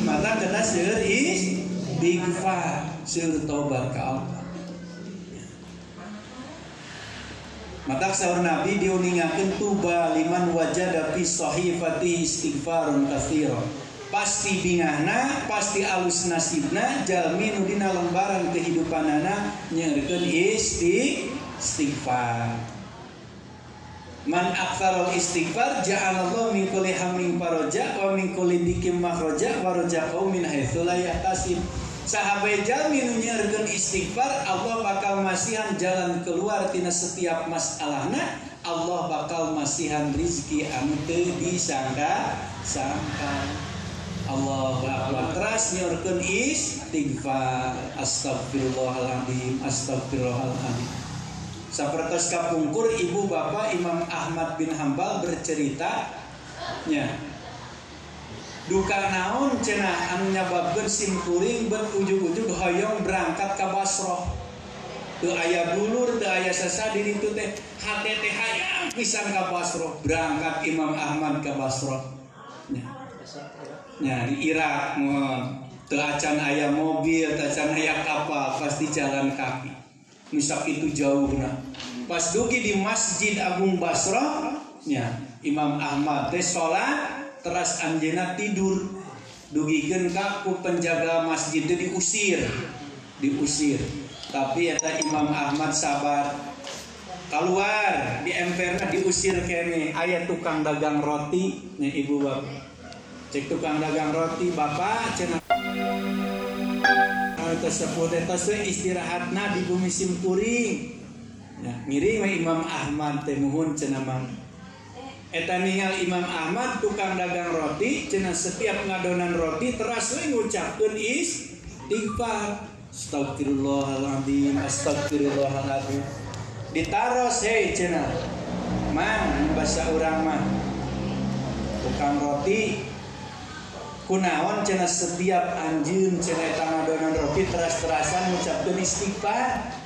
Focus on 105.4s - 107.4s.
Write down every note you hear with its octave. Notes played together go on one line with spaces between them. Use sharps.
G3 B3 F5 D#6
G5 G#6